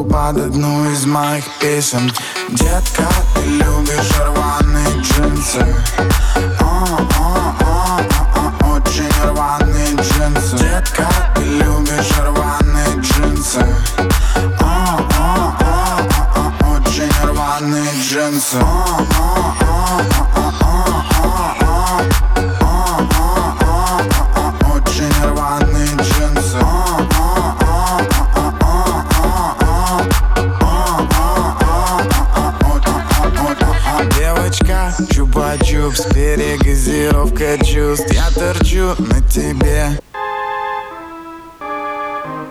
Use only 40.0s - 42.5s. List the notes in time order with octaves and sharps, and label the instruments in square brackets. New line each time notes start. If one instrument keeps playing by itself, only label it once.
[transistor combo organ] G#4 C5 A5
E4
D4 G#4 D5
D#3 C4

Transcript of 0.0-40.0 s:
Под одну из моих песен. Детка, ты любишь рваные джинсы. А, а, а, а, Очень рваные джинсы. Детка, ты любишь рваные джинсы. А, Очень рваные джинсы тебе,